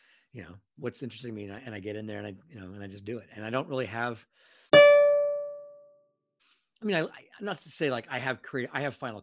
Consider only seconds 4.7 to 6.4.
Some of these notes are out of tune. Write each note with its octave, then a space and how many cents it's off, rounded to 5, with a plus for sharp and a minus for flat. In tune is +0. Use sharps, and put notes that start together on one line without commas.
D5 -20